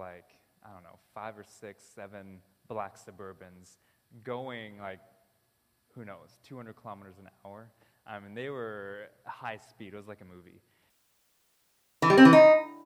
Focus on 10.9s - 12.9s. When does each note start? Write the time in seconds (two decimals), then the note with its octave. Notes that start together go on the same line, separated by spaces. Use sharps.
12.02 E3
12.10 G3
12.18 C4
12.25 E3
12.33 D#4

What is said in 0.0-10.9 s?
like, I don't know, five or six, seven black Suburbans going like, who knows, 200 kilometers an hour. I mean, they were high speed. It was like a movie,